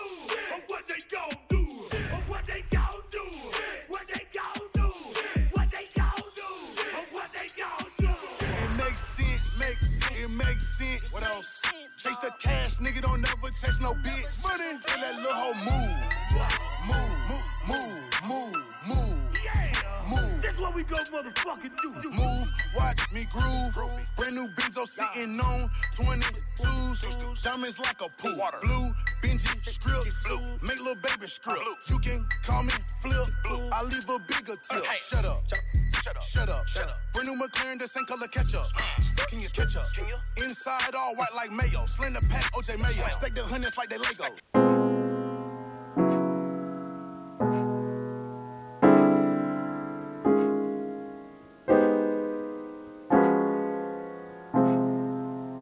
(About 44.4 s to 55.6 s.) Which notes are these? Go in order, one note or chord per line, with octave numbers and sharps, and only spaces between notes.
B2 G#3 C4 F4
C#3 F#3 B3 E4
B2 G#3 B3
D3 G3 C4 E4 G#4
D#3 G#3 C#4 F4 G#4
G#3 B3 D#4 G4 C5
F3 G#3 C#4 F#4 B4
C3 F3 G#3 C4